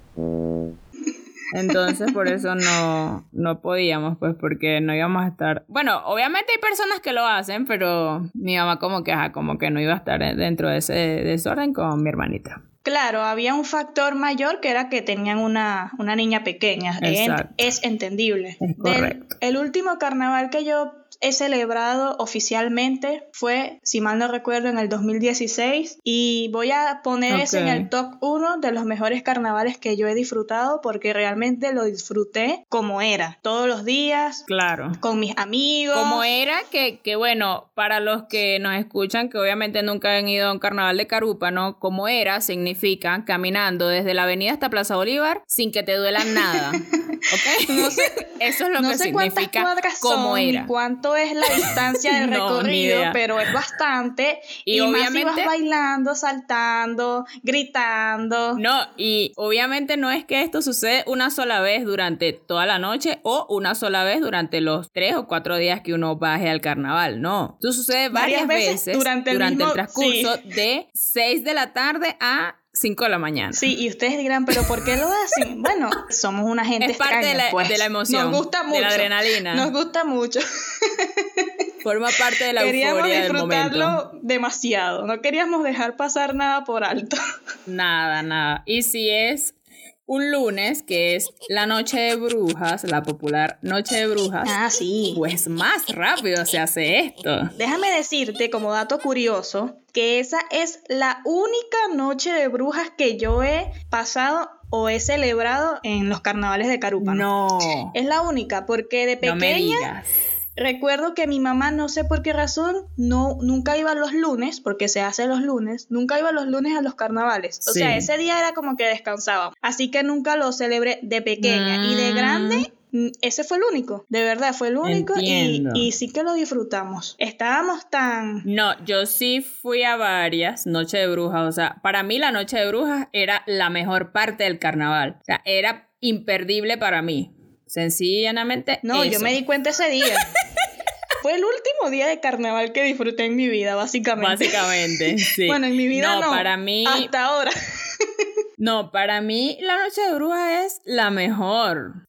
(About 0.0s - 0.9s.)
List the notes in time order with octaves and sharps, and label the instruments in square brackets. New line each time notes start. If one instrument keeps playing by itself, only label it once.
[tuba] E2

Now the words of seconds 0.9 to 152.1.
Entonces, por eso no, no podíamos, pues, porque no íbamos a estar. Bueno, obviamente hay personas que lo hacen, pero mi mamá, como que, ajá, como que no iba a estar dentro de ese desorden con mi hermanita. Claro, había un factor mayor que era que tenían una, una niña pequeña. Es, Exacto. es entendible. Es Del- correcto. el último carnaval que yo he celebrado oficialmente fue, si mal no recuerdo, en el 2016 y voy a poner ese en el top 1 de los mejores carnavales que yo he disfrutado porque realmente lo disfruté como era, todos los días, Claro. con mis amigos. Como era que, que, bueno, para los que nos escuchan, que obviamente nunca han ido a un carnaval de Carúpano, como era significa caminando desde la avenida hasta Plaza Bolívar sin que te duela nada. ¿Ok? No sé- Eso es lo no que sé cuántas significa cuadras como son era. ni cuánto es la distancia del No, recorrido, pero es bastante. Y Y, más si vas bailando, saltando, gritando. No, y obviamente no es que esto sucede una sola vez durante toda la noche o una sola vez durante los tres o cuatro días que uno baje al carnaval, no. Esto sucede varias, Varias veces, veces durante, durante el transcurso de 6 de la tarde a 5 de la mañana. Sí, y ustedes dirán, pero ¿por qué lo hacen? Bueno, somos una gente Es parte extraña, de la- pues. de la emoción, Nos gusta de mucho. la adrenalina. Nos gusta mucho. Forma parte de la queríamos euforia del momento. disfrutarlo demasiado. No queríamos dejar pasar nada por alto. Nada, nada. Y si es un lunes, que es la noche de brujas, la popular noche de brujas, Ah, sí. pues más rápido se hace esto. Déjame decirte, como dato curioso, que esa es la única noche de brujas que yo he pasado o he celebrado en los carnavales de Carúpano. No. Es la única, porque de No me pequeña digas. Recuerdo que mi mamá, no sé por qué razón, no, nunca iba los lunes, porque se hace los lunes, nunca iba los lunes a los carnavales. O Sí. sea, ese día era como que descansaba. Así que nunca lo celebré de pequeña. Y de Mm. grande, mm, ese fue el único. De verdad, fue el único. Y, y sí que lo disfrutamos. Estábamos tan... No, yo sí fui a varias noches de brujas. O sea, para mí la noche de brujas era la mejor parte del carnaval. O sea, era imperdible para mí. Sencillamente. No, yo me di cuenta ese día. Fue el último día de carnaval que disfruté en mi vida, básicamente. Básicamente, sí. Bueno, en mi vida no. para mí. Hasta ahora. No, para mí la noche de brujas es la mejor.